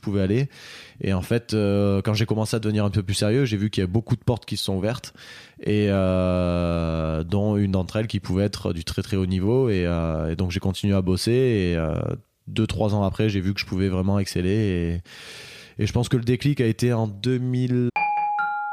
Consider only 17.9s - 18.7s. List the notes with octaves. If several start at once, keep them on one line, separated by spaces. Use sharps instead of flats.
G#5
G#5
F6